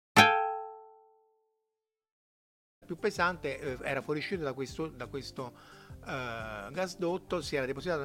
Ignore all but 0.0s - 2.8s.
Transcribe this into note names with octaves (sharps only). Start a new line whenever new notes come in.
A4 F5 G5 G#5